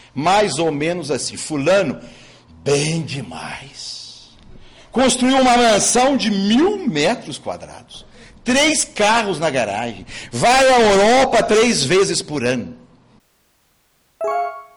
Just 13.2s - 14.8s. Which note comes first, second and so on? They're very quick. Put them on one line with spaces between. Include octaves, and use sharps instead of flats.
E5 G#4 C#6 F5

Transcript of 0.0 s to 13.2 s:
Mais ou menos assim: Fulano, bem demais. Construiu uma mansão de mil metros quadrados, três carros na garagem, vai à Europa três vezes por ano.